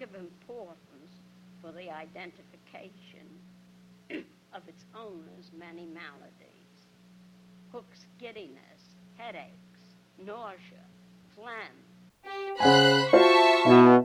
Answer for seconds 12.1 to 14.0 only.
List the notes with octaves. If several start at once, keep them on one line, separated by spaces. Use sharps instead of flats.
G4
C#3 C5 F#5 G#5 B5 F#6
F4 F#4 C5 E5 A5 C#6
B2 E4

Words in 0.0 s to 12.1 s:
of importance for the identification of its owner's many maladies. Hooke's giddiness, headaches, nausea, phlegm,